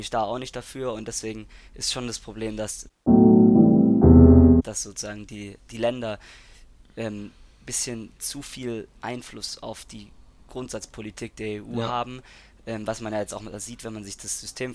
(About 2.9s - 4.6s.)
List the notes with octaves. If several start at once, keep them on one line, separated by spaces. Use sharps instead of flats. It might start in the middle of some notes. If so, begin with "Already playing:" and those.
B1 A2 F#3 A3
A2 E3 G3 C4
E1 E2 C3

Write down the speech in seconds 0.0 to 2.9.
ich da auch nicht dafür und deswegen ist schon das Problem, dass,